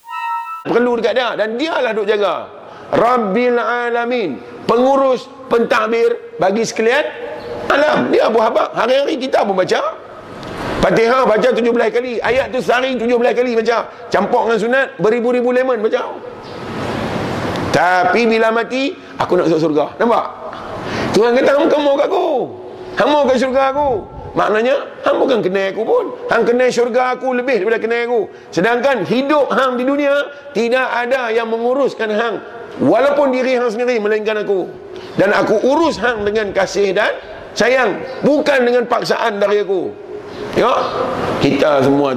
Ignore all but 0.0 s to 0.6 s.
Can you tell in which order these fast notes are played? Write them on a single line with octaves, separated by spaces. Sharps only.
A#5 B5 E6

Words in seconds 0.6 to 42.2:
perlu dekat dia. Dan dialah duk jaga. Rabbil Alamin. Pengurus pentadbir bagi sekalian alam. Dia buat apa? Hari-hari kita pun baca. Fatihah baca 17 kali Ayat tu sehari 17 kali baca. Campur dengan sunat Beribu-ribu lemon baca. Tapi bila mati Aku nak masuk surga Nampak? Tuhan kata Hang kamu kat aku. Hang mau ke surga aku. Maknanya Hang bukan kenal aku pun. Hang kenal surga aku Lebih daripada kenal aku. Sedangkan hidup Hang di dunia Tidak ada yang menguruskan Hang. Walaupun diri Hang sendiri Melainkan aku. Dan aku urus Hang dengan kasih dan Sayang. Bukan dengan paksaan dari aku Ya, kita semua